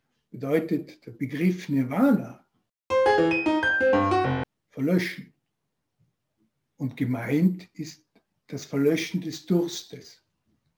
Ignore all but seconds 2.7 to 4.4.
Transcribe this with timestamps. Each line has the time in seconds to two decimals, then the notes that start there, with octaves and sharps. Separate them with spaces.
2.90 C5
3.06 G#4
3.18 E3
3.31 D#7
3.46 D#4
3.63 G6
3.80 C4
3.93 G2
4.11 F#4
4.24 F1